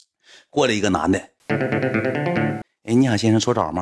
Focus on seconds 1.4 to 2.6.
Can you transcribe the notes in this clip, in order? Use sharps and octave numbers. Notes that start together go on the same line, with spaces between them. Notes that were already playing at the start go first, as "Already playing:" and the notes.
A2 D3
C3
A2 D3
C3
A2
C3
D3
F3
A2 D3